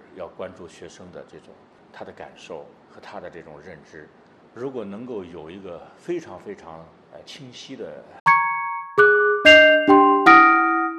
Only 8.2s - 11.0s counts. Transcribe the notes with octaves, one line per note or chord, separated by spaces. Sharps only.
A#5 C#6 G#6 C#7
G#4 D6 F#6
D4 D#5 G6 C7 F7
D4 G4 G5 C6
E4 F#5 D#6 F6 A#6 D7